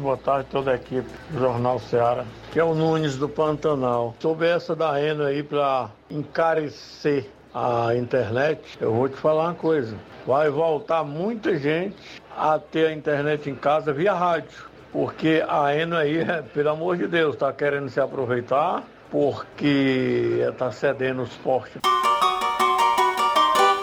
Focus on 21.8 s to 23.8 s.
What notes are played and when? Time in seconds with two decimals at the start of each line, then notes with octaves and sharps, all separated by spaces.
21.84 F#4 C6 D6
22.03 A#4 D5
22.21 F#4 C#6 D#6
22.41 A#4 D5
22.59 F#4 C6 D6
22.78 A#4 D5 A#5 C6
22.98 F#4 B5 C#6
23.17 A#4 D5
23.36 D#4 C6 D6
23.55 G4 B4 D5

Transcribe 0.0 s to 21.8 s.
Boa tarde, toda a equipe do Jornal Ceará. Que é o Nunes do Pantanal. Sobre essa da Eno aí para encarecer a internet, eu vou te falar uma coisa. Vai voltar muita gente a ter a internet em casa via rádio. Porque a Eno aí, pelo amor de Deus, está querendo se aproveitar porque está cedendo os portes